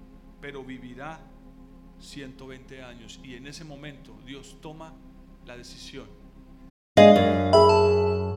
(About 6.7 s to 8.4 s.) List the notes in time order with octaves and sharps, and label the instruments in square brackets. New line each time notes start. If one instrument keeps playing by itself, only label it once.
[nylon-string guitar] G#3 G#4 D#5 [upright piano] D4 [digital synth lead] F5
[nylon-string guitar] F#2
[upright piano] G#4 E5 [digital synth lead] B5
[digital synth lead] A5